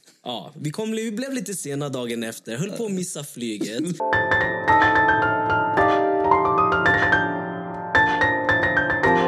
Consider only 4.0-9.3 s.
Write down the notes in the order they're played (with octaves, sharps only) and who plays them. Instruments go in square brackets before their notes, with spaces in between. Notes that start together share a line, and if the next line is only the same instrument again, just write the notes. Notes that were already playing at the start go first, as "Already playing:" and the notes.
Already playing: [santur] A3 D4 G4 C5
[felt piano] A6
A6
A#6
[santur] D#4 A4 D#5 [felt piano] A#6
[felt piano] A6
A6
G6
F6
F6
[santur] D#4 G4 D5 F5 [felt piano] A6
[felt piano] A#5
C6
D6
D#6
F6
[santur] D4 A4 D5 F5 [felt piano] A6
[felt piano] A#6
A6
G6
[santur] F3 A#3 D4 F4 [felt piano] A6
[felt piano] A#6
A6
A#6
G6
A6
[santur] F3 C4 G4 A#4 [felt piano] A#6